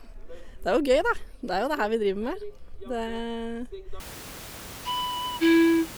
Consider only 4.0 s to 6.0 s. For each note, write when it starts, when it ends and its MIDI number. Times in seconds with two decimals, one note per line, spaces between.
4.86 5.36 83
5.40 5.81 64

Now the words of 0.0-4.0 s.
det er jo gøy, da. Det er jo det her vi driver med. Det...